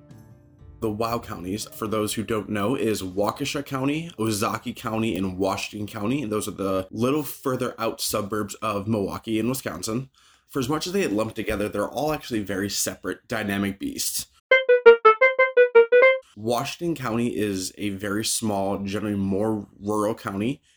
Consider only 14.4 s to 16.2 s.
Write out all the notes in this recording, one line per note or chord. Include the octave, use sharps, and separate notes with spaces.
C5
B4
A#4
A4
C5
C5
B4
A#4
B4
C5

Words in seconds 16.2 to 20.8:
Washington County is a very small, generally more rural county,